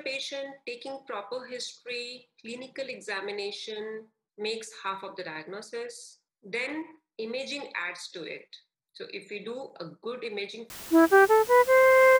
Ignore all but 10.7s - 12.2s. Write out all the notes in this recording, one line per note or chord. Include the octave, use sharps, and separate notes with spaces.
E4
G4
A4
B4
C5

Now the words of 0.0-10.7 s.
patient, taking proper history, clinical examination makes half of the diagnosis. Then imaging adds to it. So if we do a good imaging